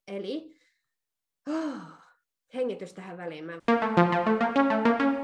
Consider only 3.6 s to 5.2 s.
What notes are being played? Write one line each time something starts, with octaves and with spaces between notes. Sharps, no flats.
A#3
A3
F3
F3
A3
A#3
C#4
A3
A#3
C#4